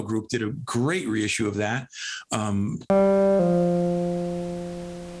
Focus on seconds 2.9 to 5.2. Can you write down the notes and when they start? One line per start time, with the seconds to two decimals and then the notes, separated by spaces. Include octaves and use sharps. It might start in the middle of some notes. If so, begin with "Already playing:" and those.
Already playing: G3
3.39 F3